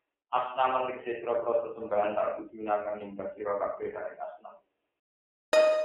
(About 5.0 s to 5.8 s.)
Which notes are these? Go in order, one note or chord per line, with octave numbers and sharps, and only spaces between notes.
D#5